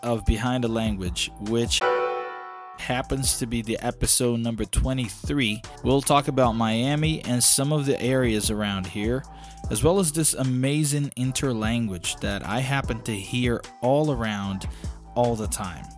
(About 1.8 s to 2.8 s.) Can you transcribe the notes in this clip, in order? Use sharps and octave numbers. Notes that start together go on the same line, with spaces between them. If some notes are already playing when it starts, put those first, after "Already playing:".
F#4 A4 B4 G5 F6 F#6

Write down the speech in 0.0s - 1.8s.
of Behind the Language, which